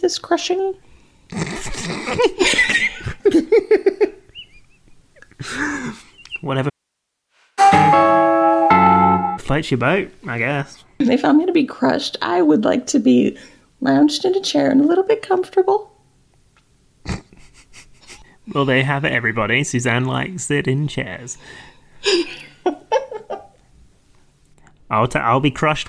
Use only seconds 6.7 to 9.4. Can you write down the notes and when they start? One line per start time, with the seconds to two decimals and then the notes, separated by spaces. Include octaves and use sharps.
7.59 G5
7.73 G2 D3 D#3 G#5
7.93 E4 C#5
8.70 F#2 F4 A4